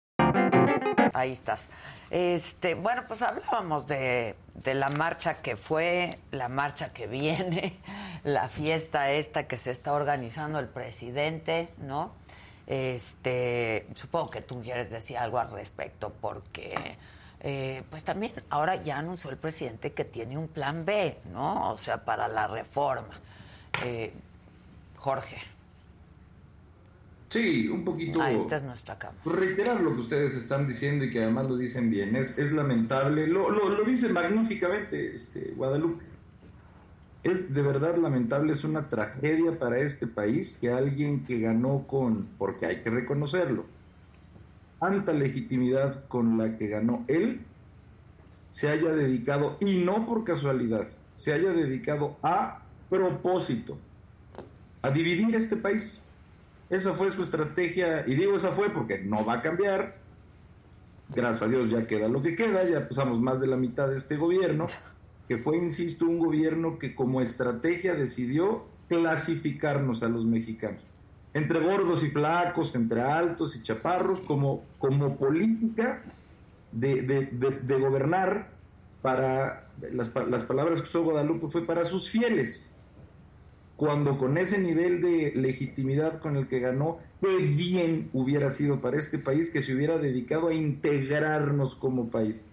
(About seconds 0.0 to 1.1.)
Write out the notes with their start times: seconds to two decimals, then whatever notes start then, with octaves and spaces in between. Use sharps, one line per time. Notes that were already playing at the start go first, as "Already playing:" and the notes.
0.19 D2 F3 C4 D5 G#5 A#5
0.34 G3 B3 C4 F4
0.52 A2 C3 F#3 C4 F4 G4
0.67 C#4 D4 G4 A4
0.81 C4 G#4
0.98 G#3 A#3 B3 C#4 D4 G#4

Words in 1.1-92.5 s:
ahí estás. Este, bueno, pues hablábamos de, de la marcha que fue, la marcha que viene, la fiesta esta que se está organizando el presidente, ¿no? Este, supongo que tú quieres decir algo al respecto, porque eh, pues también ahora ya anunció el presidente que tiene un plan B, ¿no? O sea, para la reforma. Eh, Jorge. Sí, un poquito. Ah, esta es nuestra cámara. Reiterar lo que ustedes están diciendo y que además lo dicen bien. Es, es lamentable. Lo, lo, lo dice magníficamente este, Guadalupe. Es de verdad lamentable, es una tragedia para este país que alguien que ganó con, porque hay que reconocerlo, tanta legitimidad con la que ganó él, se haya dedicado, y no por casualidad, se haya dedicado a propósito, a dividir este país. Esa fue su estrategia, y digo esa fue porque no va a cambiar. Gracias a Dios ya queda lo que queda, ya pasamos más de la mitad de este gobierno, que fue, insisto, un gobierno que como estrategia decidió clasificarnos a los mexicanos, entre gordos y flacos, entre altos y chaparros, como, como política de, de, de, gobernar para, las, las palabras que usó Guadalupe fue para sus fieles, cuando con ese nivel de legitimidad con el que ganó, qué bien hubiera sido para este país que se hubiera dedicado a integrarnos como país.